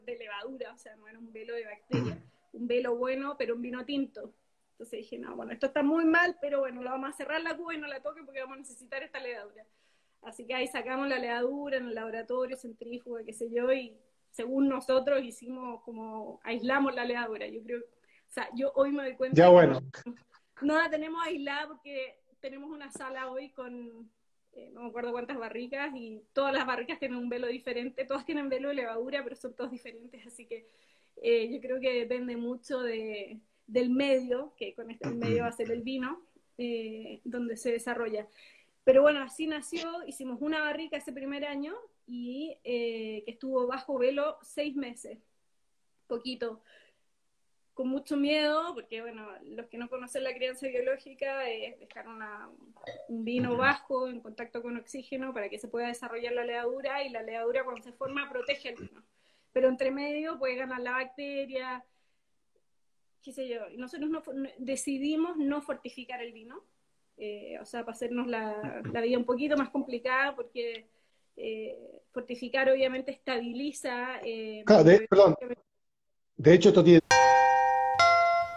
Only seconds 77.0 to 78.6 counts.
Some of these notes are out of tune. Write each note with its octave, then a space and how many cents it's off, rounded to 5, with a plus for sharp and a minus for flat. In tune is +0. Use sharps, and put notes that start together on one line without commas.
C5 -30 G5 +15 A#5 +0
F5 -30 C6 +25